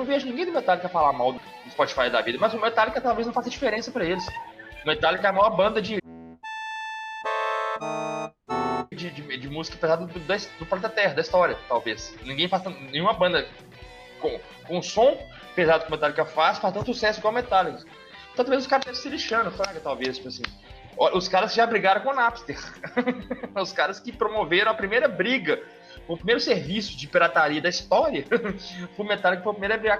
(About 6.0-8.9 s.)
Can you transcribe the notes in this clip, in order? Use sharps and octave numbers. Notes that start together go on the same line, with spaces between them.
E2
A5
A4 C5 C#5 D#5 E5 A5
D#3 A3 D#6
E2 C3 F#4 A4 E6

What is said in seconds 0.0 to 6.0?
vejo ninguém do Metallica falar mal do Spotify da vida, mas o Metallica talvez não faça diferença para eles. O Metallica é a maior banda de,